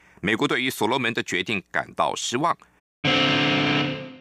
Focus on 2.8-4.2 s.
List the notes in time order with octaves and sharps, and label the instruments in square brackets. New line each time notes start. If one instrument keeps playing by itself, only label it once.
[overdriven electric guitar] D3 C4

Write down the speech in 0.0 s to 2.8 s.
美国对于所罗门的决定感到失望。